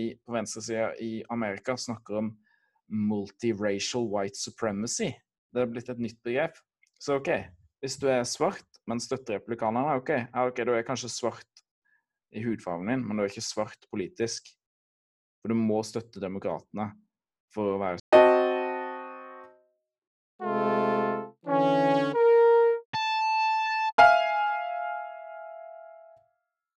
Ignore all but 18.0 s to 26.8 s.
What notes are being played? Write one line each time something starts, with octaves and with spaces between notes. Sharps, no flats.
C4 F#4 D#5 A5
C3 G#3 A3 F4 A4
D3 E3 C#4
A#4
A5
E5 F5 G#5 F6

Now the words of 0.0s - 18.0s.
på venstresida i Amerika snakker om multiracial white supremacy. Det er blitt et nytt begrep. Så OK, hvis du er svart, men støtter republikanerne, OK, ja, ok, du er kanskje svart i hudfargen din, men du er ikke svart politisk. For du må støtte demokratene for å være